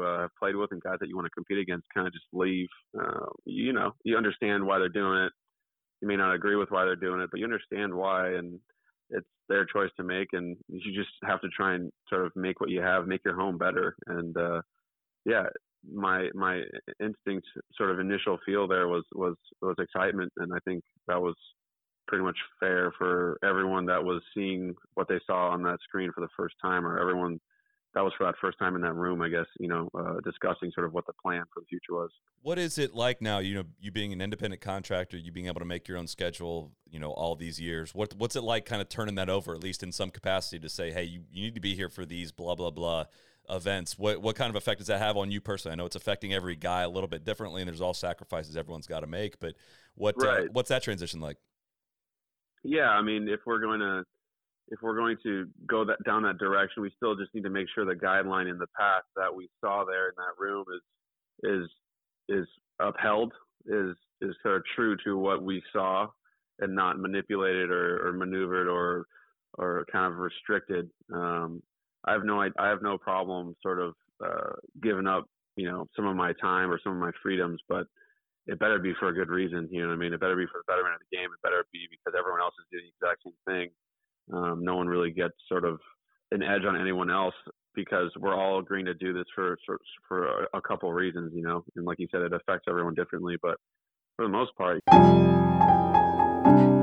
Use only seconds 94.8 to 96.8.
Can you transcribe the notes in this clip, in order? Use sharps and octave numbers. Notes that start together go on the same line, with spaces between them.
G5
F2 C3 G3 G#5
G#5
G5
G#5
G#5
C3 G3 D4 G#5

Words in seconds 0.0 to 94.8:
uh, have played with and guys that you want to compete against kind of just leave, uh, you know, you understand why they're doing it. You may not agree with why they're doing it, but you understand why, and it's their choice to make, and you just have to try and sort of make what you have, make your home better. And uh, yeah, my my instinct, sort of initial feel there was was was excitement, and I think that was pretty much fair for everyone that was seeing what they saw on that screen for the first time, or everyone that was for that first time in that room, I guess, you know, uh, discussing sort of what the plan for the future was. What is it like now, you know, you being an independent contractor, you being able to make your own schedule, you know, all these years, what, what's it like kind of turning that over, at least in some capacity to say, Hey, you, you need to be here for these blah, blah, blah events. What, what kind of effect does that have on you personally? I know it's affecting every guy a little bit differently and there's all sacrifices everyone's got to make, but what, uh, right. uh, what's that transition like? Yeah. I mean, if we're going to, if we're going to go that down that direction, we still just need to make sure the guideline in the past that we saw there in that room is is is upheld, is is sort of true to what we saw, and not manipulated or, or maneuvered or or kind of restricted. Um, I have no I have no problem sort of uh, giving up, you know, some of my time or some of my freedoms, but it better be for a good reason. You know what I mean? It better be for the betterment of the game. It better be because everyone else is doing the exact same thing. Um, no one really gets sort of an edge on anyone else because we're all agreeing to do this for for a, a couple of reasons, you know. And like you said, it affects everyone differently. But for the most part,